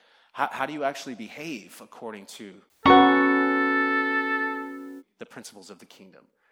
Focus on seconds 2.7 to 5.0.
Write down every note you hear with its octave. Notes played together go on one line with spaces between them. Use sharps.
C#4 F#4 A4 B4 F#5 A#5 C#6